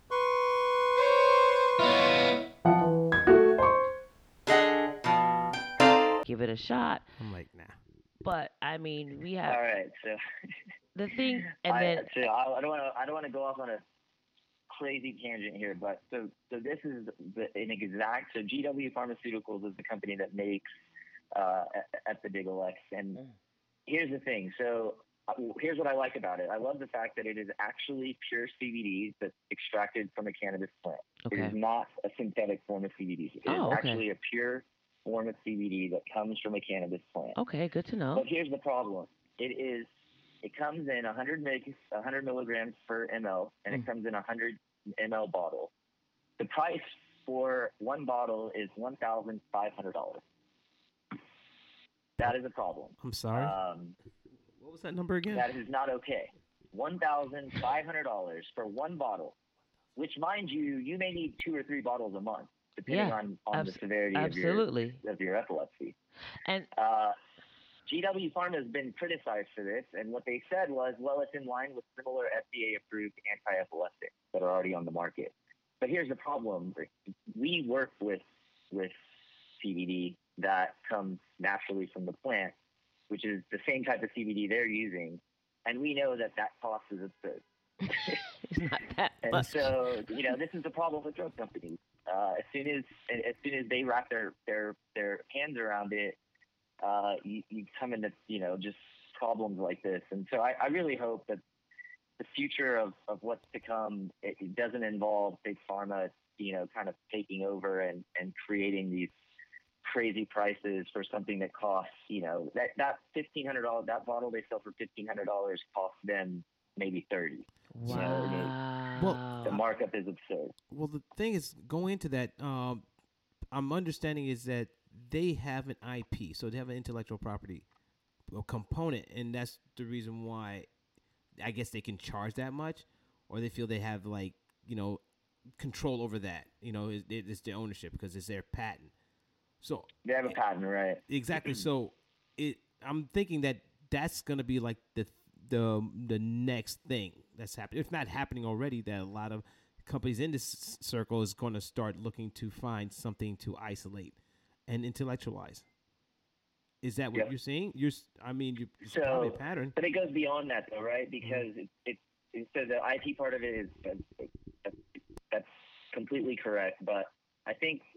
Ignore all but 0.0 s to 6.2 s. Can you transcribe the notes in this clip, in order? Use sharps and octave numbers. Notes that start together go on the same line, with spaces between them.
B4 C6 C#6
C5 C#5
B3 E4 F4 C#5 D#5
F3 F4 F#5
E3
G#6
A3 F#4
C5 C#6
D3 G#4 D#5 F#5
B2 F3
G5
C4 D#4 A4 C5 D5 F5